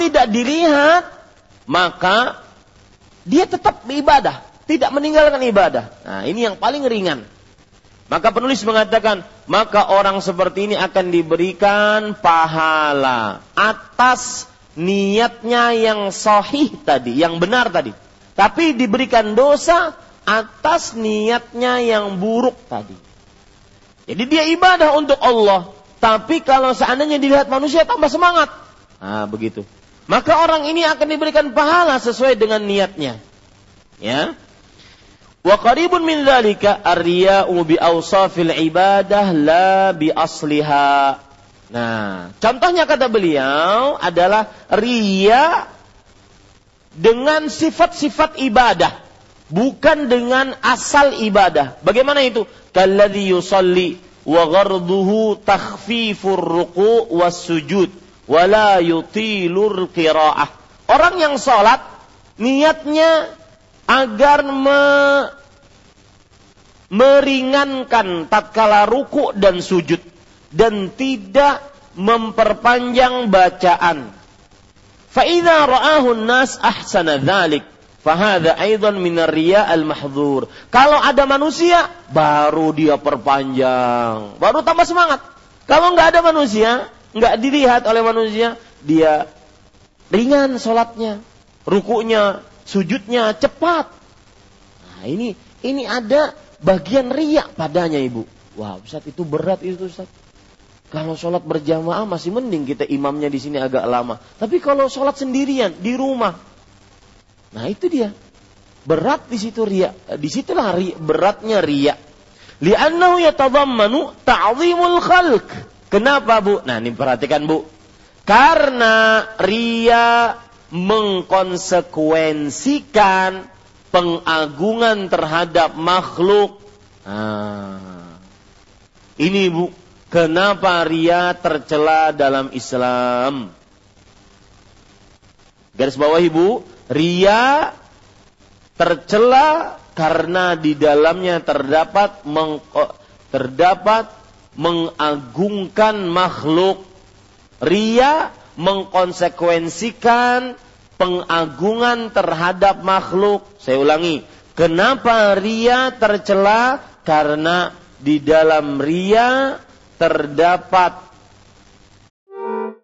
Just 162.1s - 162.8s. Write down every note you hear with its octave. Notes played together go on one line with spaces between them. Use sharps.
A3 G4 A#4 B4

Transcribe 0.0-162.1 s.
tidak dilihat, maka dia tetap beribadah, tidak meninggalkan ibadah. Nah, ini yang paling ringan. Maka penulis mengatakan, maka orang seperti ini akan diberikan pahala atas niatnya yang sahih tadi, yang benar tadi. Tapi diberikan dosa atas niatnya yang buruk tadi. Jadi dia ibadah untuk Allah, tapi kalau seandainya dilihat manusia tambah semangat. Nah, begitu. Maka orang ini akan diberikan pahala sesuai dengan niatnya. Ya. Wa qaribun min dzalika ar-riya'u bi awsafil ibadah la bi asliha. Nah, contohnya kata beliau adalah riya dengan sifat-sifat ibadah, bukan dengan asal ibadah. Bagaimana itu? Kalladzi yusalli wa gharduhu takhfifur ruku' was sujud wa la yutilur qiraah. Orang yang salat niatnya agar me, meringankan tatkala ruku dan sujud dan tidak memperpanjang bacaan. Fa'idha ra'ahun nas ahsana dhalik. Fahada aidan minar riya al mahdzur. Kalau ada manusia, baru dia perpanjang, baru tambah semangat. Kalau nggak ada manusia, nggak dilihat oleh manusia, dia ringan sholatnya, rukunya sujudnya cepat. Nah, ini ini ada bagian riak padanya ibu. Wah Ustaz itu berat itu Ustaz. Kalau sholat berjamaah masih mending kita imamnya di sini agak lama. Tapi kalau sholat sendirian di rumah, nah itu dia. Berat di situ ria. Di situlah ria, beratnya ria. Li'annahu yatadhammanu ta'zimul khalq. Kenapa, Bu? Nah, ini perhatikan, Bu. Karena ria mengkonsekuensikan pengagungan terhadap makhluk. Nah, ini Bu, kenapa ria tercela dalam Islam? Garis bawah Ibu, ria tercela karena di dalamnya terdapat meng, terdapat mengagungkan makhluk. Ria mengkonsekuensikan pengagungan terhadap makhluk. Saya ulangi, kenapa ria tercela? Karena di dalam ria terdapat